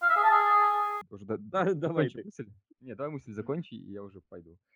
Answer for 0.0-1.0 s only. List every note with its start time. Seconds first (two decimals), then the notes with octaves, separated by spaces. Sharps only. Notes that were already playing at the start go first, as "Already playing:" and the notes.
0.03 F5
0.09 E5
0.16 G#4
0.23 A5
0.30 G#4